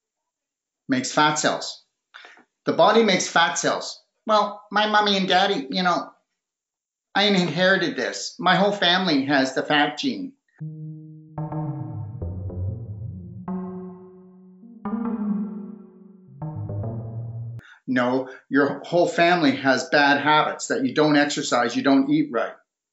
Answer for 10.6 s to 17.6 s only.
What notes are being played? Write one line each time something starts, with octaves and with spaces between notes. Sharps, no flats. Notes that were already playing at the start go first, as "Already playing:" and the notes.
Already playing: D#3
D#3
D#3
C#3
A#2
G#2
F2
F#2
F#2
A#2
G#2
D#3
F#3
F3
F#3
F#3
A#3
G#3
G#3
A#3
A#3
G#3
F#3
C3
C#3
D#3
G#2
G#2
A#2